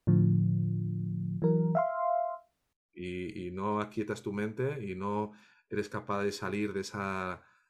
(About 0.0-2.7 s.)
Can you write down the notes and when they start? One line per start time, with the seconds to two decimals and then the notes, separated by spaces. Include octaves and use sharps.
0.07 A2 D3 F3
1.42 E3 F#3 A#4
1.75 E5 F5 C6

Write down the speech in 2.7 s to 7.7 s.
y, no aquietas tu mente y no eres capaz de salir de esa,